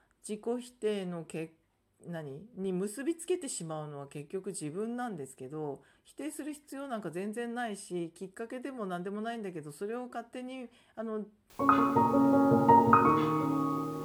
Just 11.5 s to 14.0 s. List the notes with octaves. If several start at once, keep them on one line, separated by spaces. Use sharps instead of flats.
C#4 C#6
D#6
A#3 C#6
A#2 A#5
C#4
C#4
A#2
A#2 A#5
A#2
D#6
D#3 C#6
D#3
C#4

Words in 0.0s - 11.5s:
自己否定のけ何？に結びつけてしまうのは結局自分なんですけど否定する必要なんか全然ないしきっかけでも何でもないんだけどそれを勝手にあの